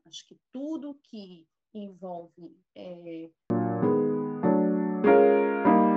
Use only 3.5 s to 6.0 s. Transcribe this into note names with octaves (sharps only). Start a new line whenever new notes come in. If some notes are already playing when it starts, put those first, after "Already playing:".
Already playing: A#2 F#3 A#3 D4
D#3 G#3 B3
F#3 A3 D4
G#3 C#4 F4 A#4
G3 A#3 D#4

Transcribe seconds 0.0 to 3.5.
Acho que tudo que envolve é,